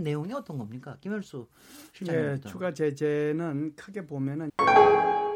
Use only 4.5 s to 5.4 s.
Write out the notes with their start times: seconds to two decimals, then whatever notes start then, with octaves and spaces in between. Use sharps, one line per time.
4.59 C#6
4.67 G5
4.76 G#4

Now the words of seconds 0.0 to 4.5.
내용이 어떤 겁니까? 김열수 실장님. 예, 추가 제재는 크게 보면은